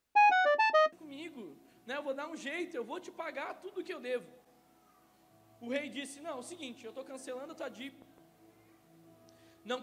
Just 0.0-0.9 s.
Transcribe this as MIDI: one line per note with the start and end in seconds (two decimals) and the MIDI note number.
0.16 0.29 80
0.31 0.45 78
0.45 0.54 74
0.59 0.69 81
0.74 0.85 75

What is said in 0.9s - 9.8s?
comigo. Né? Eu vou dar um jeito, eu vou te pagar tudo o que eu devo. O rei disse: Não, é o seguinte, eu estou cancelando a tua dívida. Não